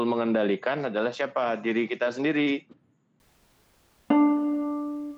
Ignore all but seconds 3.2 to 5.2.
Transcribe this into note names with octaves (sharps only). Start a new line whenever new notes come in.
D4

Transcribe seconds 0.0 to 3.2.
mengendalikan adalah siapa? Diri kita sendiri.